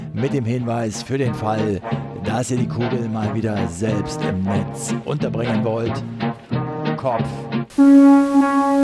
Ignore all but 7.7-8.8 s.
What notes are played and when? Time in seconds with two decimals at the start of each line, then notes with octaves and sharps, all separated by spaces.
7.78 C#4
8.40 C#4